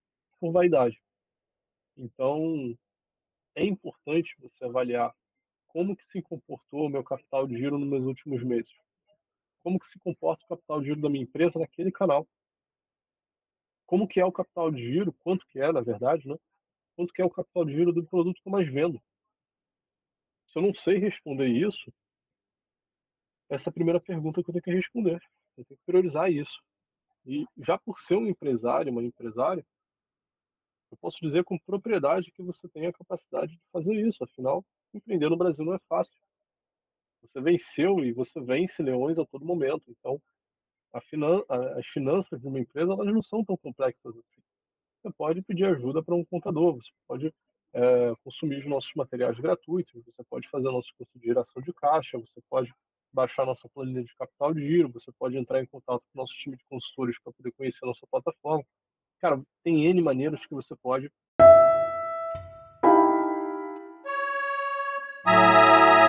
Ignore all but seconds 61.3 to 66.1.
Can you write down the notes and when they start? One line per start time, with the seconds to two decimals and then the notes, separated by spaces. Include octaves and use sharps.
61.40 E5
62.83 D#4 E4 G4 F5 A5 B5
64.06 C#5
65.27 A2 F#3 E5 G#5 A#5 D#6